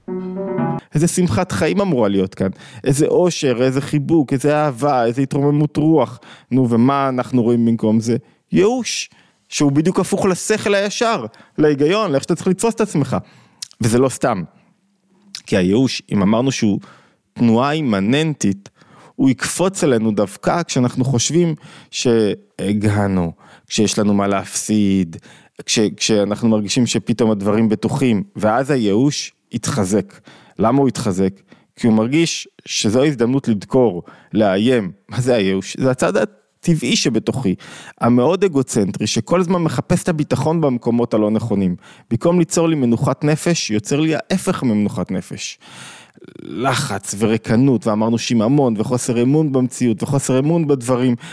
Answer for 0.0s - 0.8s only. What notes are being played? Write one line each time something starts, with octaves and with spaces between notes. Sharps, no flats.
F#3
G3
F#3
E3